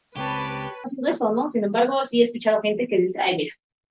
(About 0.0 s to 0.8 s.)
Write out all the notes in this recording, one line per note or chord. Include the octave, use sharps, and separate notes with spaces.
C#2 C4 G4 B4 C#5 A5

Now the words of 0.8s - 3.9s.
haciendo eso, ¿no? Sin embargo, sí he escuchado gente que dice, ay, mira,